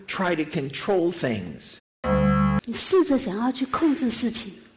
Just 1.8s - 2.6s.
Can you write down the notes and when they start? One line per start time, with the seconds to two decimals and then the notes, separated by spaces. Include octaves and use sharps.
2.04 D2 G3